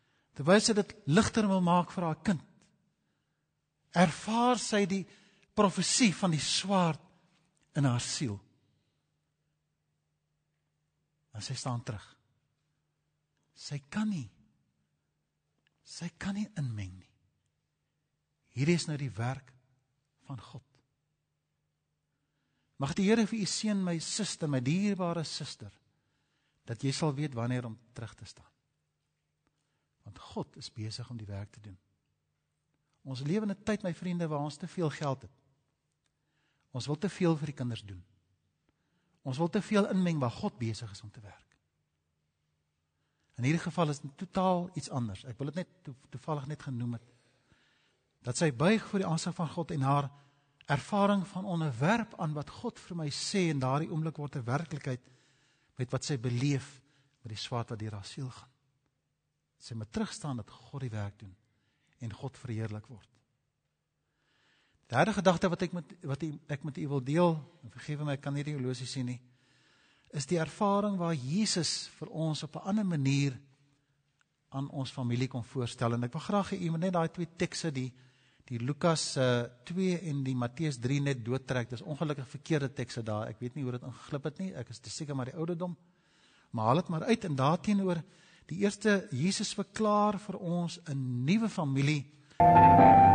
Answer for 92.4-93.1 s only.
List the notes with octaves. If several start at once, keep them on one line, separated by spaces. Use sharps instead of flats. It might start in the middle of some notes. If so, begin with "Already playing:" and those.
Already playing: G1 E3 F5 A5
G2 F5 A5
G2 E5 G5